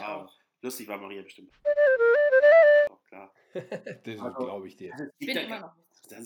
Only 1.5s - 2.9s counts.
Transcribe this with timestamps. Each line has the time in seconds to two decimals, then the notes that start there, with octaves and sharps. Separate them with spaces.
1.65 D5
1.76 D5
1.87 C5
1.98 A#4
2.15 D5
2.31 C5
2.42 D5
2.52 E5
2.63 D5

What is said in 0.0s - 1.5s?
auch. Lustig war Maria bestimmt